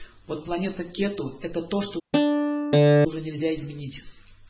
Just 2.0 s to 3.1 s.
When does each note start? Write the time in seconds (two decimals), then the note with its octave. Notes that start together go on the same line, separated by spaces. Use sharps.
2.14 D4
2.73 D3